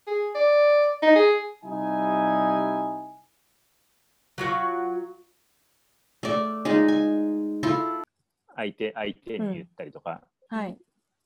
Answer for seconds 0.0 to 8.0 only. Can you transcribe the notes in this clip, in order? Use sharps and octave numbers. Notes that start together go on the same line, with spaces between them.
G#4
D5
D#4
G#4
C3 G3 D#4 E4 G#5
F#3 F4 F#4
A3 D5
G#3 D#4 F4
G#5
E4 F4 A4